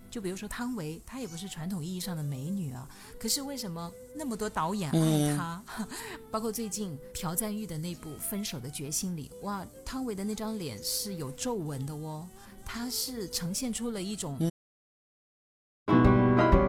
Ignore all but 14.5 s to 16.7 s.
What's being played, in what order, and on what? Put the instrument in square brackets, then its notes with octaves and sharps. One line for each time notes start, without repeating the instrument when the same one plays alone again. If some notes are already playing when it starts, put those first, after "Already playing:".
[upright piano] G#2 B2 [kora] G#3 E4 F#4
[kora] G3 F#4 [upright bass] A#3
[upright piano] E4 D#5 B5 [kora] F4 B4 F5
[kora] F#3 G3 D5 [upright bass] B3 F4 [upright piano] C#4